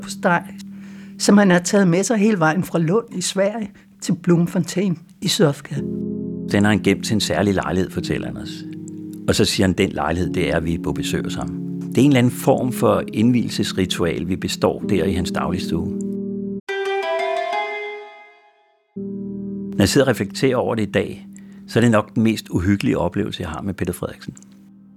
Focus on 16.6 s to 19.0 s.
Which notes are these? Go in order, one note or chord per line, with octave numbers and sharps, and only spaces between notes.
G4
G4
E4
F4
F4
G#4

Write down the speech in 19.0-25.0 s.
Når jeg sidder og reflekterer over det i dag, så er det nok den mest uhyggelige oplevelse, jeg har med Peter Frederiksen.